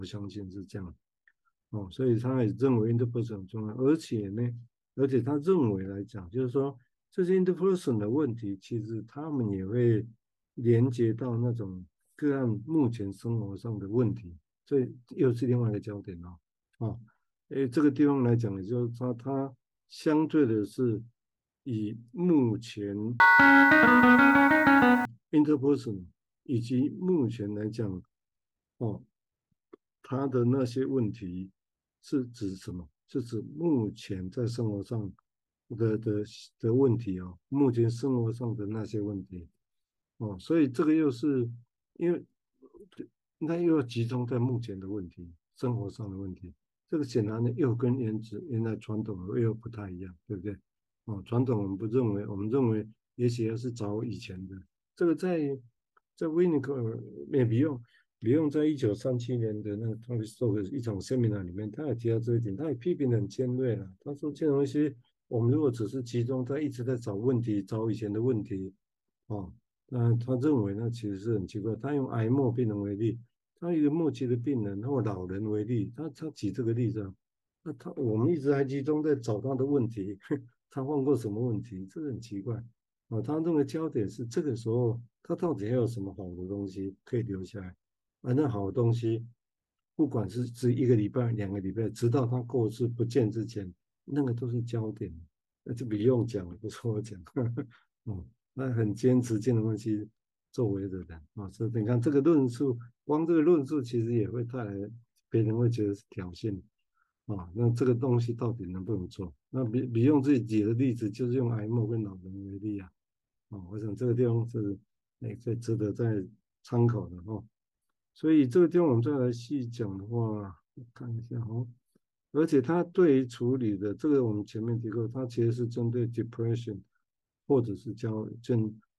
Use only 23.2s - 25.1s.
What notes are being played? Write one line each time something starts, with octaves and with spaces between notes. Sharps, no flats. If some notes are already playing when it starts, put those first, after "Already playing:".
Already playing: A#5 C#6 F#6 B6
C#4
D#4
A#3
B3
B3
C#4
C#4
D#4
C#4
B3